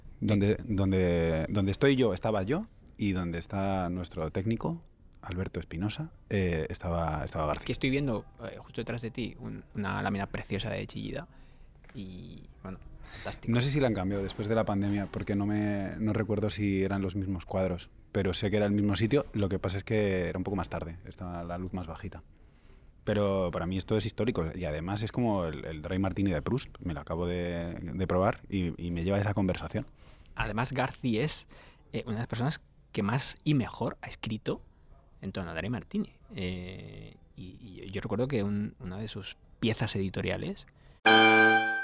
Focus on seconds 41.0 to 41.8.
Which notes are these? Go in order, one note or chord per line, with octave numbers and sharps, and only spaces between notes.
A2 G5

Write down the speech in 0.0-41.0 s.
Donde, donde, donde estoy yo, estaba yo, y donde está nuestro técnico, Alberto Espinosa, eh, estaba, estaba Aquí García. estoy viendo eh, justo detrás de ti un- una lámina preciosa de Chillida. Y bueno, fantástico. No sé si la han cambiado después de la pandemia, porque no, me, no recuerdo si eran los mismos cuadros, pero sé que era el mismo sitio. Lo que pasa es que era un poco más tarde, estaba la luz más bajita. Pero para mí esto es histórico y además es como el, el Dry Martini de Proust, me lo acabo de, de probar y, y me lleva a esa conversación. Además, García es eh, una de las personas que más y mejor ha escrito en torno a Dry Martini. Eh, y, y yo recuerdo que un- una de sus piezas editoriales